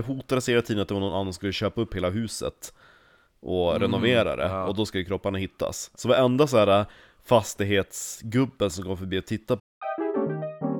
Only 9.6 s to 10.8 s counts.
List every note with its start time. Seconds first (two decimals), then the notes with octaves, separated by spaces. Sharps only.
9.81 D#5 E5 G5 D#6
9.98 E4 G4 G#4 E5
10.14 A3 A#3 C#4 D4 G4 A4
10.26 D#3 G4
10.42 D#5
10.61 D#3 G3 A#3 C4 C#4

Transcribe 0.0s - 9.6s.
hotades hela tiden att det var någon annan som skulle köpa upp hela huset och renovera det, ja. och då skulle kropparna hittas. Så varenda så här fastighetsgubben som kom förbi och tittade